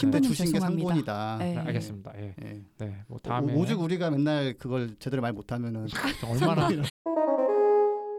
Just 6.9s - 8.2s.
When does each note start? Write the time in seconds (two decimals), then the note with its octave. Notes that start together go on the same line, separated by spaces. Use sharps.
7.06 E4
7.16 D#4
7.27 C#4
7.37 C4
7.48 G#4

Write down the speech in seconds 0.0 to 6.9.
신부님 그때 주신 게 죄송합니다. 상본이다. 네. 네, 알겠습니다. 예. 예. 네. 뭐 다음에 오- 오죽 우리가 맨날 그걸 제대로 말 못하면은 얼마나